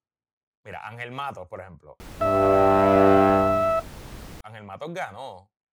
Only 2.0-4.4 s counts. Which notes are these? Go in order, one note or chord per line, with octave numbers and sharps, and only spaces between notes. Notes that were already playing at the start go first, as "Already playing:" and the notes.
G2 E5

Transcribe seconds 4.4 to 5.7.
Ángel Matos ganó